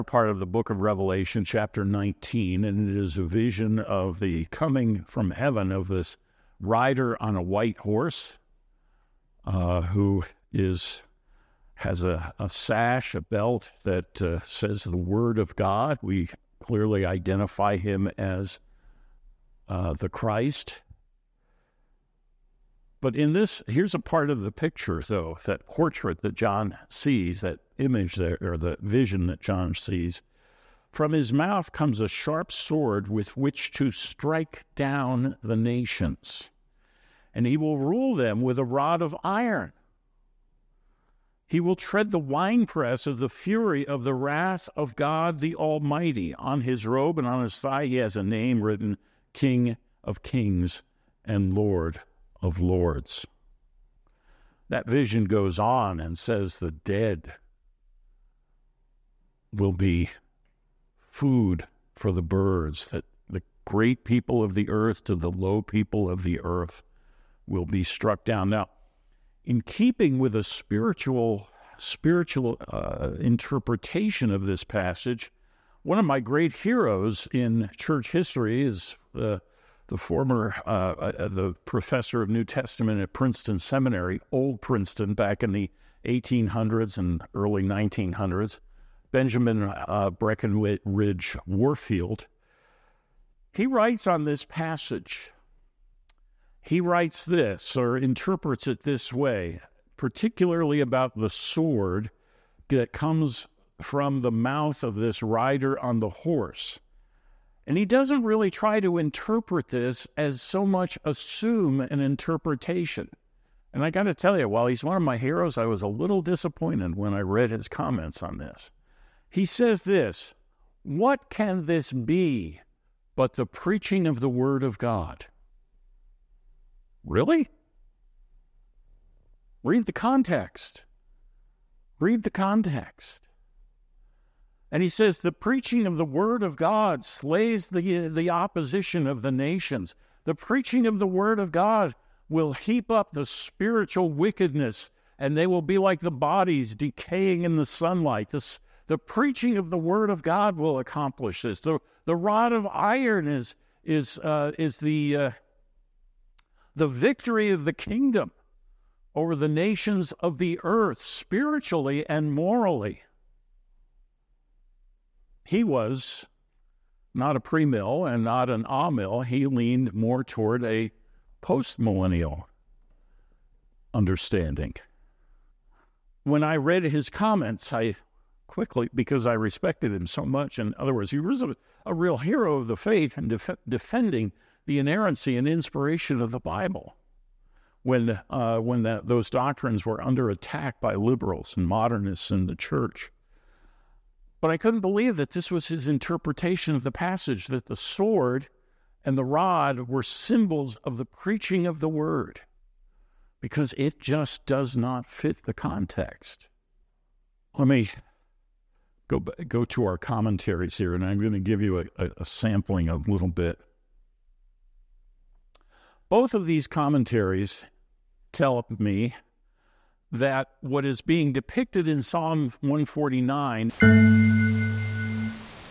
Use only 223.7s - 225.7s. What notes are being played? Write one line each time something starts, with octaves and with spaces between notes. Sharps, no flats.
G#2 A3 F#6 C7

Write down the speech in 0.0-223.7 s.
part of the book of Revelation, chapter 19, and it is a vision of the coming from heaven of this rider on a white horse uh, who is has a, a sash, a belt that uh, says the word of God. We clearly identify him as uh, the Christ. But in this, here's a part of the picture, though, that portrait that John sees, that image there, or the vision that John sees. From his mouth comes a sharp sword with which to strike down the nations, and he will rule them with a rod of iron. He will tread the winepress of the fury of the wrath of God the Almighty. On his robe and on his thigh, he has a name written King of Kings and Lord of Lords. That vision goes on and says the dead will be food for the birds, that the great people of the earth to the low people of the earth will be struck down. Now, in keeping with a spiritual spiritual uh, interpretation of this passage, one of my great heroes in church history is uh, the former uh, uh, the professor of New Testament at Princeton Seminary, old Princeton, back in the 1800s and early 1900s, Benjamin uh, Breckinridge Warfield. He writes on this passage he writes this or interprets it this way, particularly about the sword that comes from the mouth of this rider on the horse. And he doesn't really try to interpret this as so much assume an interpretation. And I got to tell you, while he's one of my heroes, I was a little disappointed when I read his comments on this. He says this What can this be but the preaching of the Word of God? Really? Read the context. Read the context. And he says, the preaching of the word of God slays the, the opposition of the nations. The preaching of the word of God will heap up the spiritual wickedness, and they will be like the bodies decaying in the sunlight. This, the preaching of the word of God will accomplish this. The, the rod of iron is, is, uh, is the, uh, the victory of the kingdom over the nations of the earth, spiritually and morally. He was not a premill and not an amill. He leaned more toward a postmillennial understanding. When I read his comments, I quickly, because I respected him so much, in other words, he was a, a real hero of the faith and def- defending the inerrancy and inspiration of the Bible when uh, when those doctrines were under attack by liberals and modernists in the church. But I couldn't believe that this was his interpretation of the passage that the sword and the rod were symbols of the preaching of the word, because it just does not fit the context. Let me go go to our commentaries here, and I'm going to give you a, a sampling a little bit. Both of these commentaries tell me that what is being depicted in Psalm 149